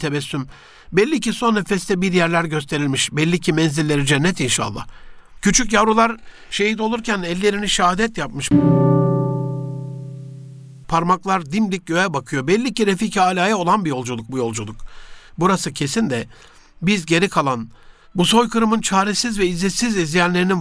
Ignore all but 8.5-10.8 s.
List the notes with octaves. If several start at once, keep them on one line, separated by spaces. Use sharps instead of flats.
C3 E3 F#3 D4